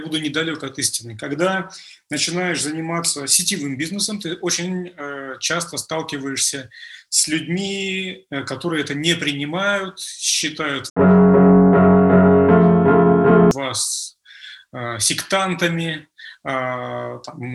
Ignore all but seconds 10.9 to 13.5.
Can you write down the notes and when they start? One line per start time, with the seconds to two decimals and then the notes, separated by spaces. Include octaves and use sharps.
10.96 F#2 C#3 F#3
11.34 F#2 C#3 F#3
11.73 F#2 C#3 F#3
12.09 F#2 C#3 F#3
12.48 C#3 F3 A3
12.85 C#3 F3 A3
13.24 C#3 F3 A3